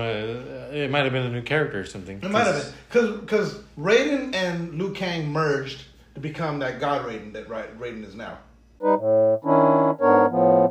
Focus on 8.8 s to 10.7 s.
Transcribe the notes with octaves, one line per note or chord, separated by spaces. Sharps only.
G3 D#4 B4
A2
D#3 C#4 D4 E4
G#2 B3 D4 A#4 C#5
A2 F3 B3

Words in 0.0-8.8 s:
Uh, it might have been a new character or something. It might have been because because Raiden and Liu Kang merged to become that God Raiden that Ra- Raiden is now.